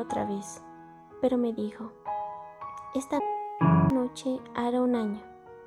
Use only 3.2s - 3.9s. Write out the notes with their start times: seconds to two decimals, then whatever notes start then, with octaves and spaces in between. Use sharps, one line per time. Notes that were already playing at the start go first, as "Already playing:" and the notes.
Already playing: G#4
3.61 F#2 C#3 E3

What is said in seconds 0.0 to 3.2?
otra vez, pero me dijo, esta